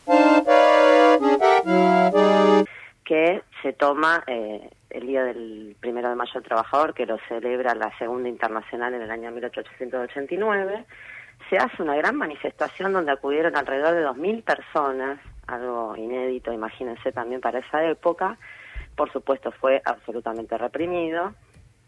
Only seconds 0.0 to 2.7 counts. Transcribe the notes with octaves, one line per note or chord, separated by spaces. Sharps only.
D4 D#4 C5 F5 A5
D#4 B4 C#5 D5 F5
C#4 D4 G#4
G4 A4 A#4 E5 F#5 G5
F#3 E4 F5
G3 D#4 G#4 D5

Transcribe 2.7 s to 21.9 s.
que se toma eh, el día del primero de mayo del trabajador, que lo celebra la Segunda Internacional en el año 1889. Se hace una gran manifestación donde acudieron alrededor de 2.000 personas, algo inédito, imagínense también para esa época. Por supuesto, fue absolutamente reprimido.